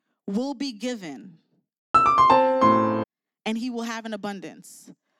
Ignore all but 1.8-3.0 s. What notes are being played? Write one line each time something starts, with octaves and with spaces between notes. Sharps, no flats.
E6
D6
C6
C4 A5
A2 C6